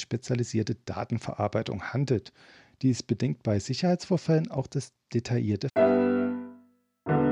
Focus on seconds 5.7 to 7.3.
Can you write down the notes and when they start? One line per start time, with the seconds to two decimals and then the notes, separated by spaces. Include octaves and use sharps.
5.76 G2 G3 B3 E5
7.06 E1 D3 B3